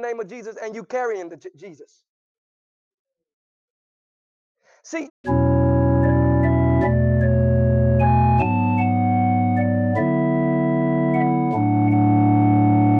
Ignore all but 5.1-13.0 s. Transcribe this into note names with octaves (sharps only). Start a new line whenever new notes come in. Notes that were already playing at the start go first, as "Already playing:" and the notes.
E2 B2 F#3 C#4 E4 C#5
D5
E5
E2 B2 A3 D5
C#5
G#5
G#2 F#3 B3 A5
F#5
D5
D3 F#3 B3 E4 E5
F#5
A2 F#3 A3 D4
F#5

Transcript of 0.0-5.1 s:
name of Jesus and you carrying the J- Jesus? See,